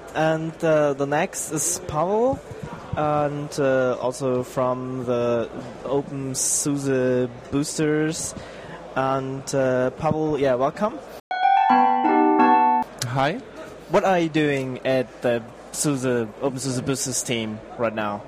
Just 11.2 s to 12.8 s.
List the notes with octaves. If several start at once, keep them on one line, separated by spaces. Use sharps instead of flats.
F#5
G5
A5
B3 G5 B5
D#4 G4 F#5 A5
B3 F#5 A5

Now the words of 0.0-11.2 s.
And uh, the next is Pavel, and uh, also from the Open SUSE boosters. And uh, Pavel, yeah, welcome.